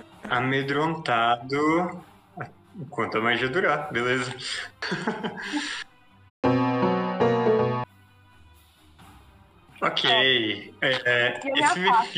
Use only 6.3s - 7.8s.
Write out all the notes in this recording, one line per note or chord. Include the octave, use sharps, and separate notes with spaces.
B2 C4
F#3
B2 A#3
A3
B2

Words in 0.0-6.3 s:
amedrontado enquanto a magia durar, beleza?